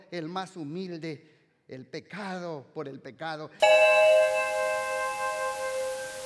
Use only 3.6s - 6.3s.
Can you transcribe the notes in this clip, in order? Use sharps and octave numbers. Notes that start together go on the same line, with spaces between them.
C5 D#5 G#5 E7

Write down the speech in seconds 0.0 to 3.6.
El más humilde. El pecado por el pecado.